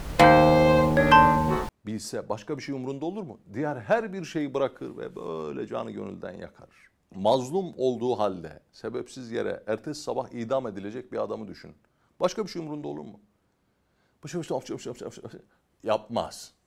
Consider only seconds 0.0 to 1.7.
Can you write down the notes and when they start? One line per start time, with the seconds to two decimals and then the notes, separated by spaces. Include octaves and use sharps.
0.19 D#2 C5 F5 G6
0.97 D#3 A3 D4 C#5
1.11 A5 C6 G6
1.48 G#2 A3 F#4